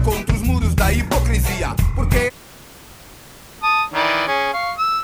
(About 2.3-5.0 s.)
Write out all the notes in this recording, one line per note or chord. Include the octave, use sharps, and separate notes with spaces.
A5 D#6
D#3 E3 D5
C#4 G#4
F5 C#6
E6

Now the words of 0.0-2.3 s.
contra os muros da hipocrisia. Porque